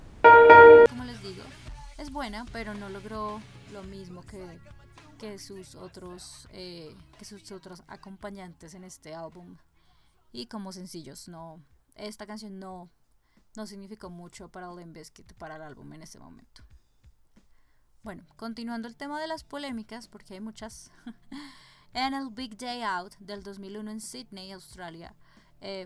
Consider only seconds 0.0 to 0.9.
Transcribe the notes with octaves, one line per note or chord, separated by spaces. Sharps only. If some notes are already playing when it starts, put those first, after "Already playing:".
A#4
A#4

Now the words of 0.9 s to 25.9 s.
como les digo. Es buena, pero no logró lo mismo que, que sus otros eh, que sus otros acompañantes en este álbum. Y como sencillos, no. Esta canción no, no significó mucho para Limp Bizkit, para el álbum en ese momento. Bueno, continuando el tema de las polémicas, porque hay muchas. en el Big Day Out del 2001 en Sydney, Australia, eh,